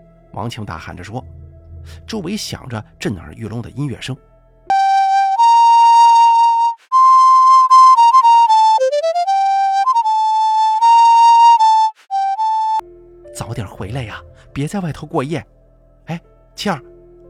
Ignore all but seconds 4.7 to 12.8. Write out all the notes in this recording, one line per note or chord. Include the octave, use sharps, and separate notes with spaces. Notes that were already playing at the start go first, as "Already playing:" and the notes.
Already playing: G5
A#5
C6
C6
A#5
C6
A#5
A5
C5
D5
E5
F5
G5
C6
A#5
A5
A#5
A5
G5
A5